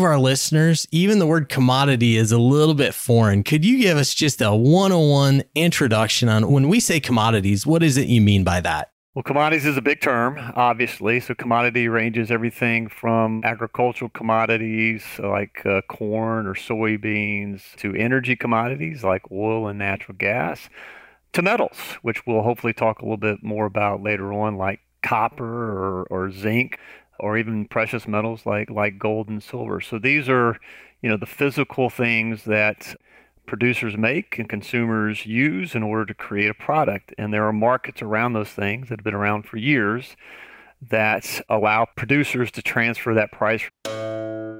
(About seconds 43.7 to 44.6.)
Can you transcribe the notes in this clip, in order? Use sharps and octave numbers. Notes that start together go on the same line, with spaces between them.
A2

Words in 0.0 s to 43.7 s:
our listeners, even the word commodity is a little bit foreign. Could you give us just a 101 introduction on when we say commodities, what is it you mean by that? Well, commodities is a big term, obviously. So, commodity ranges everything from agricultural commodities like uh, corn or soybeans to energy commodities like oil and natural gas to metals, which we'll hopefully talk a little bit more about later on, like copper or, or zinc or even precious metals like, like gold and silver. So, these are you know the physical things that producers make and consumers use in order to create a product. And there are markets around those things that have been around for years that allow producers to transfer that price